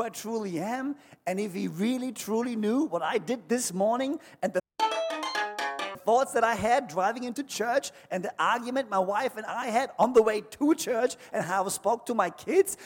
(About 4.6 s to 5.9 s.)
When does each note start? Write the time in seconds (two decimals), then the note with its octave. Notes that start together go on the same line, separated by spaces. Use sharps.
4.80 A4
4.91 E5
5.10 D#4
5.23 C6
5.35 G#3
5.59 C#3
5.79 G3